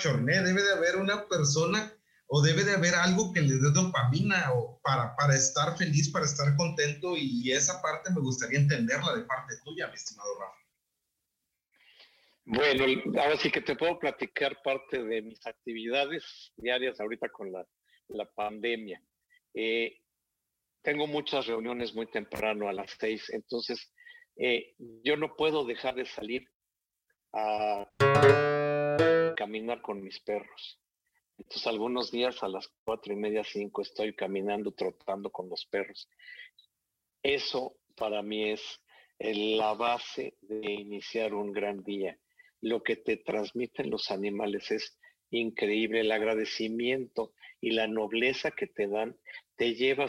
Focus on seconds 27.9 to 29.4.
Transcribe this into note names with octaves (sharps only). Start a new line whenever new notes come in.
C#3
D3
C#3
D3
E3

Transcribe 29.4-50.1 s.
caminar con mis perros. Entonces algunos días a las cuatro y media, cinco estoy caminando, trotando con los perros. Eso para mí es la base de iniciar un gran día. Lo que te transmiten los animales es increíble. El agradecimiento y la nobleza que te dan te lleva